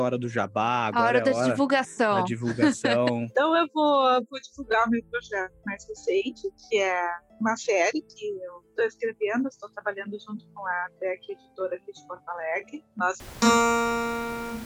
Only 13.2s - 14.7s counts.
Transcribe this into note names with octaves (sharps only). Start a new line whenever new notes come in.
A#3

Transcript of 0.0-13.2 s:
hora do jabá, agora a hora é da hora divulgação. Da divulgação. então eu vou, vou divulgar o meu projeto mais recente, que é uma série que eu estou escrevendo, estou trabalhando junto com a DEC Editora aqui de Porto Alegre. Nós